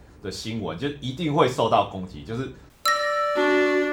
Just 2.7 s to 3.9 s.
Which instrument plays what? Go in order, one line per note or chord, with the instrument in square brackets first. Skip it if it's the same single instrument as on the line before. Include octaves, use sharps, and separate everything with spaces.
[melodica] D5 [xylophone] E6 A#6
[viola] D4 [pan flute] F#4